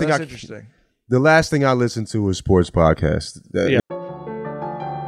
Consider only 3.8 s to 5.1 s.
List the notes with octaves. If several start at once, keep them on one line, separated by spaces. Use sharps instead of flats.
F3 C#5
D2
A3
D3 D5
F3 G#5
D2 G5